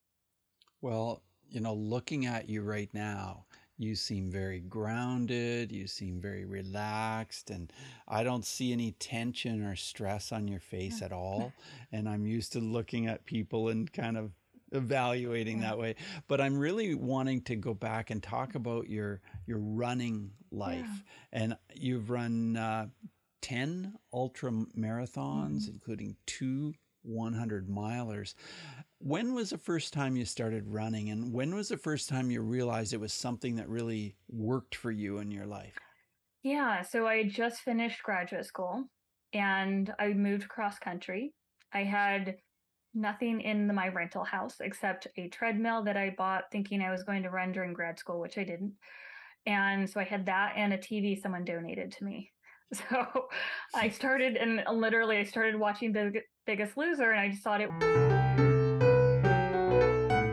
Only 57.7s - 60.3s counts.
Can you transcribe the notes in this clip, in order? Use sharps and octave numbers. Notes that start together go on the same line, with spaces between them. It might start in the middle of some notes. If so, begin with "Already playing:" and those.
Already playing: E3
A4
C2
G4
C3 A4
C2 B4
F#3 G4
F#4
B1 B4
A4
A2 F#5